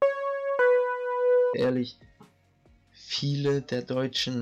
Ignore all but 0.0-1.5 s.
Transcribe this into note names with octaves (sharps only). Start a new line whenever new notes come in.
C#5
B4